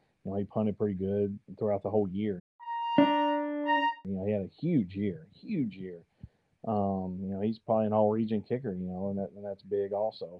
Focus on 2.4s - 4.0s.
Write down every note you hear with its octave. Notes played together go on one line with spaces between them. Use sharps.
A#5
D4
A#5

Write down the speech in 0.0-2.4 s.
you know, he punted pretty good throughout the whole year.